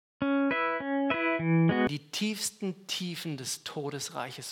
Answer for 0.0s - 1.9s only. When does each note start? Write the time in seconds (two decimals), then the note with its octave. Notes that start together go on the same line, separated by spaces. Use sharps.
0.22 C#4
0.51 E4 B4 E5
0.80 C#4
1.10 E4 B4 E5
1.39 E3
1.69 G#3 B3 F#4